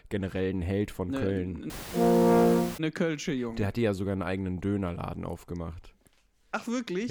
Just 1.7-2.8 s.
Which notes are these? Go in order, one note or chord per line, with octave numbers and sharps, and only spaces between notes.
F3 A#3